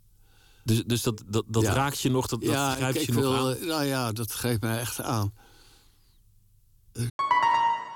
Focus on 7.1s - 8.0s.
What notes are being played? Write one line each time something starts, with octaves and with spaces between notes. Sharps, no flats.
C#6
B5
A#5
A#5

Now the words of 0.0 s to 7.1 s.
Dus, dus dat, dat, dat Ja. raakt je nog, dat, dat ja, grijpt ik, je ik nog wil, aan. eh, Nou ja, dat geeft mij echt aan. Ik